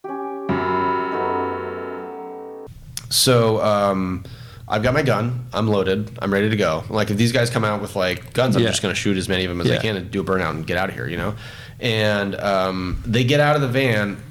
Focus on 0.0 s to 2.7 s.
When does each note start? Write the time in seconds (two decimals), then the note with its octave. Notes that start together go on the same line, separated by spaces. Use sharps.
0.04 C#4 G4
0.49 F#2 B5
1.12 A3 B3 D#4